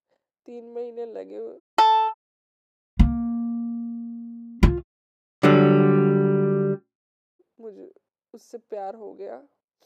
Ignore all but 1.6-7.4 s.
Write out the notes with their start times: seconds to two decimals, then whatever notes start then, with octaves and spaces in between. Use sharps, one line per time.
1.78 A4
2.99 A#3
4.63 F4
5.43 D3 F#3 G3